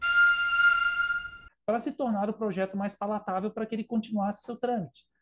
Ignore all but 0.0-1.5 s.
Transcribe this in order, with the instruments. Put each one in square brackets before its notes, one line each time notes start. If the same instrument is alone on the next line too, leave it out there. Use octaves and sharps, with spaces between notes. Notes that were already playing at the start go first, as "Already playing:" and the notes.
[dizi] F6